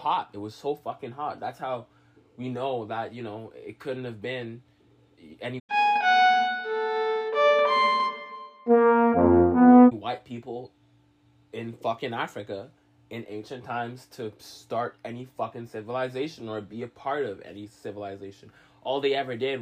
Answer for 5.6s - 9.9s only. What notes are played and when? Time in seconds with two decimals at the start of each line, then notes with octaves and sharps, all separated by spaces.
5.71 G#5
6.02 F#5
6.66 A4
7.34 D5
7.67 C6
8.68 A#3
9.15 F2
9.54 B3